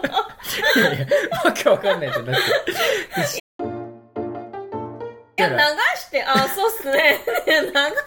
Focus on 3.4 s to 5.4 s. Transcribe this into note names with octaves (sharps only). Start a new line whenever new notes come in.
A#2 A3 D4 F4
A#2 A3 D4 F4
F4
G4
A#2 A3 D4 A4
A#4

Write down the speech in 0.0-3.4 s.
いやいやわけわかんないってなって。